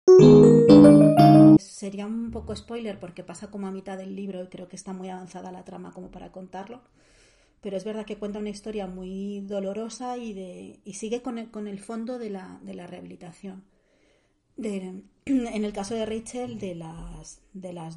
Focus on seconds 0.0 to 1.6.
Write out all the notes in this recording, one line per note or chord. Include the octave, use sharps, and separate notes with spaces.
F#4
D#3 G#3 B3 G#4
A#4
D#3 G#3 D4 B4
D5
D#5
D3 G#3 D#4 F5
D#5